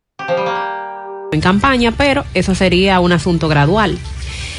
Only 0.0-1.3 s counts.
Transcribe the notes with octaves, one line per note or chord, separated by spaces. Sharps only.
G4
F3
G3
A#3
G4